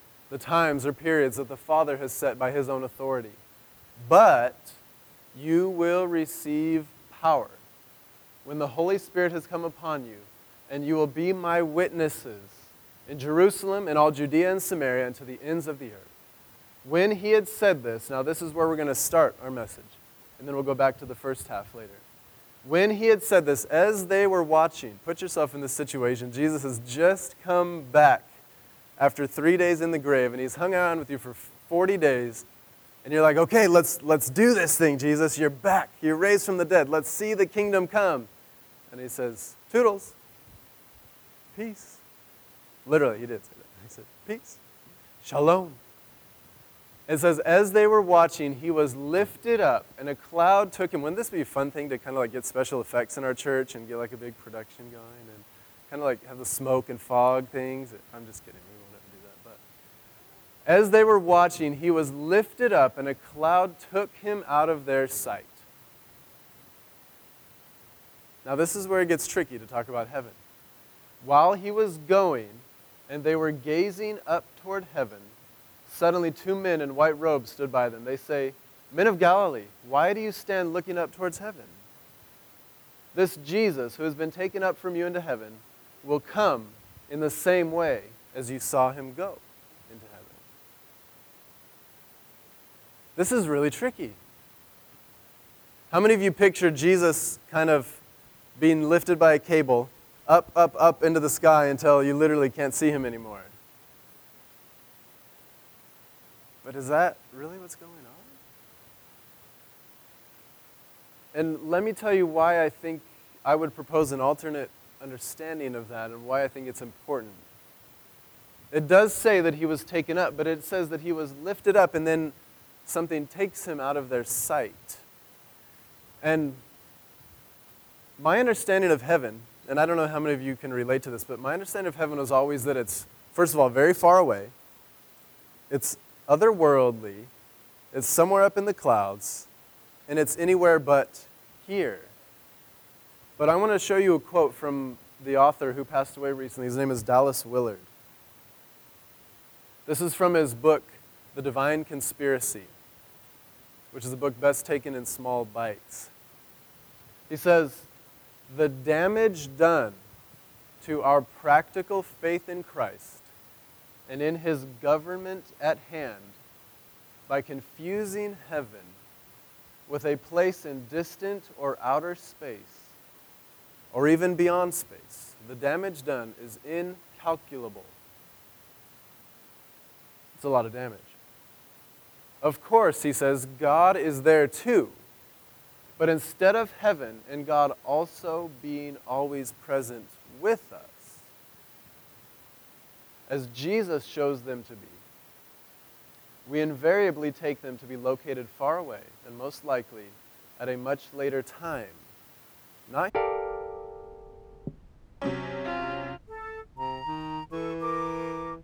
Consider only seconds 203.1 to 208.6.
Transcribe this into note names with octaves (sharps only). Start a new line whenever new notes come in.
G4 A4 A#4 D5 F5
C3 F#3 C#4
F4
A4
C3 A#5
D#3
E3 A4 C#6
A#4 D6